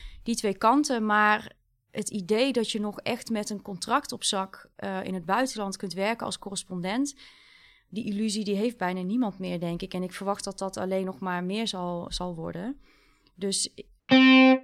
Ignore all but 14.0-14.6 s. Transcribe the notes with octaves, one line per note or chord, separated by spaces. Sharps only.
C4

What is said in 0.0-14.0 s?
die twee kanten, maar het idee dat je nog echt met een contract op zak uh, in het buitenland kunt werken als correspondent, die illusie die heeft bijna niemand meer, denk ik. En ik verwacht dat dat alleen nog maar meer zal, zal worden. Dus